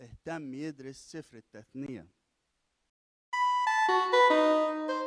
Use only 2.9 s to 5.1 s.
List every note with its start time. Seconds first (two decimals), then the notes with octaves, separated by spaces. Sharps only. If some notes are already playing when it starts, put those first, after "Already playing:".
3.33 B5
3.67 A5
3.89 F#4
4.13 B4
4.30 D#4
4.88 C5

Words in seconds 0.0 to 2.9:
اهتم يدرس سفر التثنية.